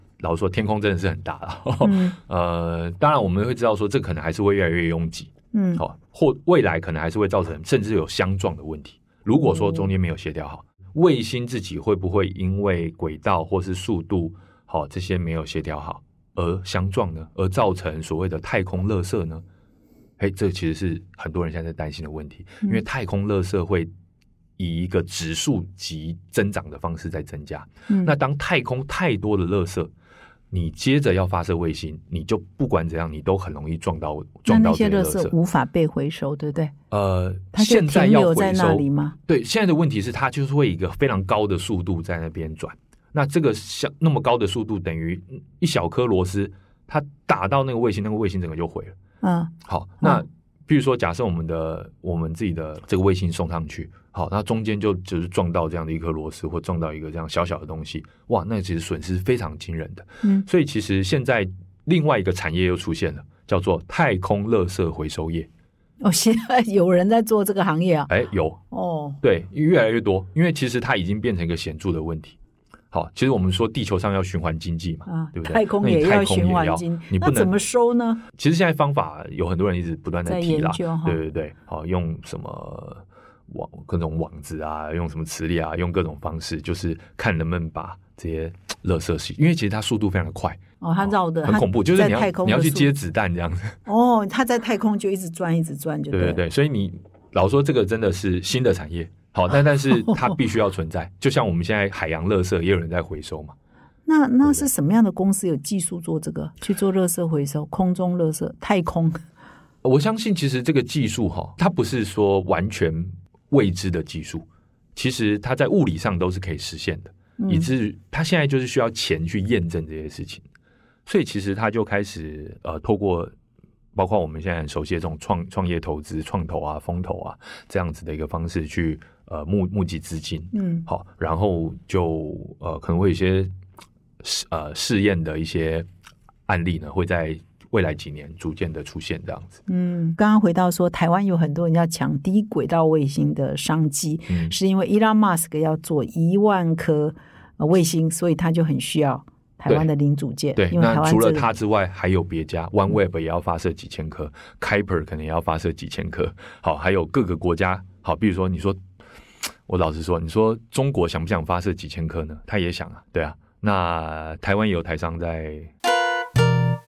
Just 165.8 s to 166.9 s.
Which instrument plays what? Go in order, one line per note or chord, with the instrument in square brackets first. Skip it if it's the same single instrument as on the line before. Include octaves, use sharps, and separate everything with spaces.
[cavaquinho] F4 A#4 B4
[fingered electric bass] B2 E3 [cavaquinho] A#4 D5